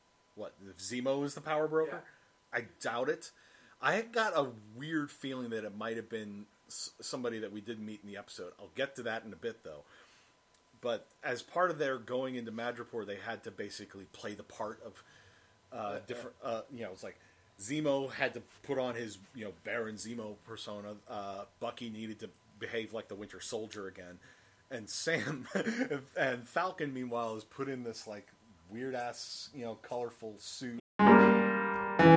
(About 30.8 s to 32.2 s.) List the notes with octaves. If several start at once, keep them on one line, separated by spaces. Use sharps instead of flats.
G#3
G3 A#3
E3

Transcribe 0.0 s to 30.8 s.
What if Zemo is the power broker? I doubt it. I got a weird feeling that it might have been somebody that we didn't meet in the episode. I'll get to that in a bit, though. But as part of their going into Madripoor, they had to basically play the part of uh, different. Uh, you know, it's like Zemo had to put on his you know Baron Zemo persona. Uh, Bucky needed to behave like the Winter Soldier again, and Sam and Falcon meanwhile is put in this like weird ass you know colorful suit.